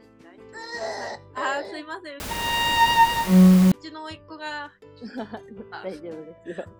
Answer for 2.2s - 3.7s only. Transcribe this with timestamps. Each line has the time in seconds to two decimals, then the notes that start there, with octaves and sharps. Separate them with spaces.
2.35 A#5
3.27 F#3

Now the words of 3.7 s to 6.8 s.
うちの甥っ子が大丈夫ですよ。